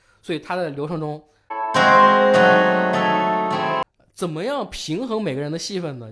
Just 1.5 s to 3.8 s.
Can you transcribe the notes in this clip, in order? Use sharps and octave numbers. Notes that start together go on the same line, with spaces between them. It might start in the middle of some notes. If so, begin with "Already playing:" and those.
Already playing: E4 A4 C#5
G#3 C4 F#4 C5
F#3 A3 D#4 F#4
A3 D#4 A4 C#5 E5
A3 C4 E4 G#4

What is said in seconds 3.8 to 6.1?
怎么样平衡每个人的戏份呢？